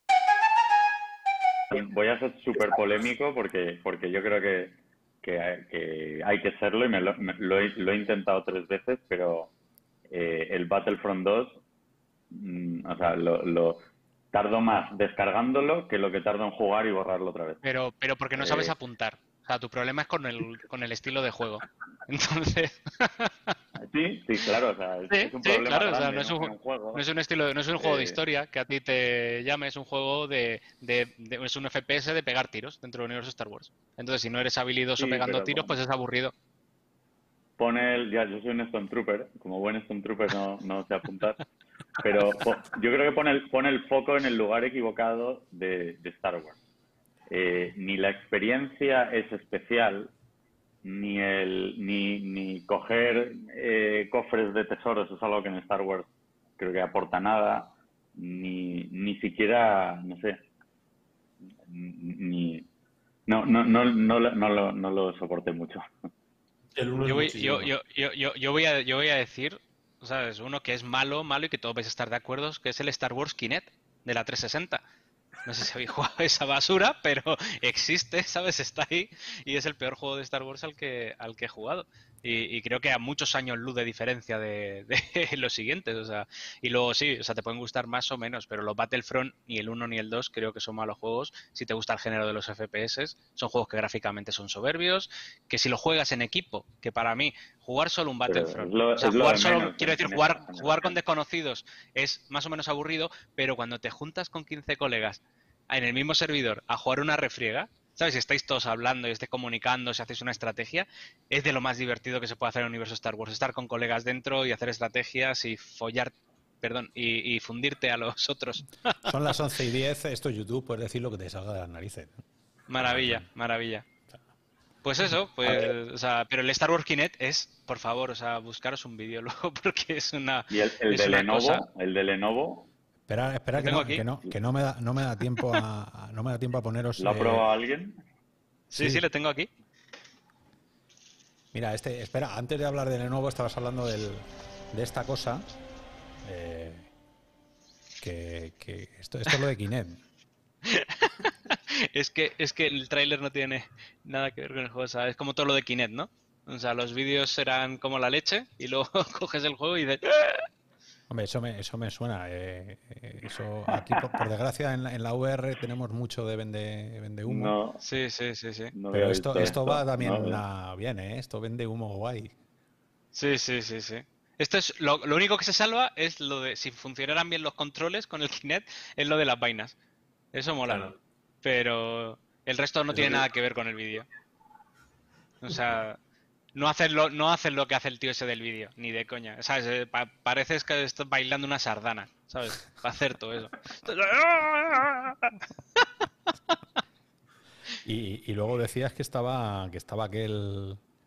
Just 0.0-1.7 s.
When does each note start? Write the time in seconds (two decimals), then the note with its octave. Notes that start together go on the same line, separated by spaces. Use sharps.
0.09 G5
0.13 F#5
0.27 G#5
0.41 A5
0.56 A#5
0.70 G#5
1.26 G5
1.40 G5
1.44 F#5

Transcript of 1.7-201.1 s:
voy a ser súper polémico porque, porque yo creo que, que, que hay que serlo y me lo, me- lo he, lo he intentado tres veces, pero eh, el Battlefront 2, mm, o sea, lo, lo tardo más descargándolo que lo que tardo en jugar y borrarlo otra vez. Pero, pero porque no sabes Eh. apuntar. O sea, tu problema es con el, con el estilo de juego. Entonces, Sí, sí, claro, o sea, es, sí, es un sí, problema claro, o sea, grande, no es un, En un juego. no es un estilo, no es un juego de Eh. historia que a ti te llame, es un juego de, de- de- es un FPS de pegar tiros dentro del universo Star Wars. Entonces, si no eres habilidoso Sí, pegando tiros, bueno. pues es aburrido. Pone el, ya, yo soy un Stormtrooper, como buen Stormtrooper no, no sé apuntar, pero po- yo creo que pone el, pone el foco en el lugar equivocado de, de Star Wars. Eh, ni la experiencia es especial, ni el ni, ni coger eh, cofres de tesoros es algo que en Star Wars creo que aporta nada, ni, ni siquiera, no sé, ni... No, no, no, no, lo- no, lo, no lo soporté mucho. Yo voy, muchísimo. yo, yo, yo, yo, yo voy a, yo voy a decir, ¿sabes? Uno que es malo, malo y que todos vais a estar de acuerdo, que es el Star Wars Kinect de la 360. No sé si habéis jugado esa basura, pero existe, ¿sabes? Está ahí y es el peor juego de Star Wars al que, al que he jugado. Y, y creo que a muchos años luz de diferencia de, de los siguientes. O sea, y luego sí, o sea, te pueden gustar más o menos, pero los Battlefront, ni el 1 ni el 2, creo que son malos juegos. Si te gusta el género de los FPS, son juegos que gráficamente son soberbios, que si lo juegas en equipo, que para mí, jugar solo un Battlefront, lo- o sea, jugar solo, menos quiero decir, jugar, jugar con desconocidos es más o menos aburrido, pero cuando te juntas con 15 colegas en el mismo servidor a jugar una refriega, ¿sabes? Si estáis todos hablando y estáis comunicando, si hacéis una estrategia, es de lo más divertido que se puede hacer en el universo Star Wars. Estar con colegas dentro y hacer estrategias y follar, perdón, y, y fundirte a los otros. Son las 11 y 10, esto es YouTube, puedes decir lo que te salga de las narices. maravilla, maravilla. Pues eso, pues, o sea, pero el Star Wars Kinect es, por favor, o sea, buscaros un vídeo luego porque es una. Y el, el es de una Lenovo, cosa- el de Lenovo, Espera, espera que no, que no, que no me da, no me da tiempo a, a- no me da tiempo a poneros. ¿lo ha eh, probado alguien? Sí, Sí. sí, le tengo aquí. Mira, este, espera, antes de hablar de Lenovo estabas hablando del, de esta cosa. eh, que, que esto, esto es lo de Kinect. Es que, es que el tráiler no tiene nada que ver con el juego, o sea, es como todo lo de Kinect, ¿no? O sea, los vídeos serán como la leche y luego coges el juego y dices... Hombre, eso me, eso me suena. eh, eh, eso aquí, por, por desgracia, en la, en la VR tenemos mucho de vende, vende humo. No, Sí, sí, sí, sí. no pero esto, esto va también ¿no? a- bien, ¿eh? Esto vende humo guay. Sí, sí, sí, sí. Esto es lo, lo único que se salva es lo de si funcionaran bien los controles con el Kinect, es lo de las vainas. Eso mola. Claro. Pero el resto no tiene que- nada que ver con el vídeo. O sea, no haces lo, no haces lo que hace el tío ese del vídeo, ni de coña. ¿Sabes? Eh, pa- pareces que estás bailando una sardana, ¿sabes? Para hacer todo eso. Y, y luego decías que estaba, que estaba aquel.